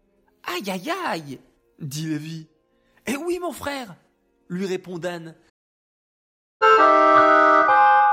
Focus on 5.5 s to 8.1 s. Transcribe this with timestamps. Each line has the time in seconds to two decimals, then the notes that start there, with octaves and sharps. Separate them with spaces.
6.62 A4 C5 F6
6.78 D#4 G4 E5
7.15 D6 D#6 F#6
7.68 C5 G#5